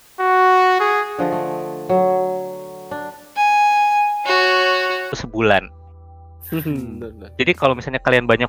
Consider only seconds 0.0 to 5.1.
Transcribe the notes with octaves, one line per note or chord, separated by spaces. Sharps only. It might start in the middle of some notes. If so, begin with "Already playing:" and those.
F#4
G#4
D3 F3 D#5
A3
F#3
D4
G#5
F#4 C#5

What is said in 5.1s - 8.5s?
sebulan. Betul. Jadi kalau misalnya kalian banyak